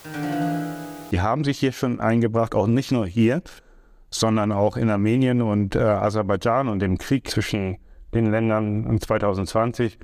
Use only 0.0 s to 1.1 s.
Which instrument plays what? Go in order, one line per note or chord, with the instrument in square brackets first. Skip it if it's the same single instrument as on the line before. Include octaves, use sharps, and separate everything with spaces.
[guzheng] D#3
D3
F3
E3
G#4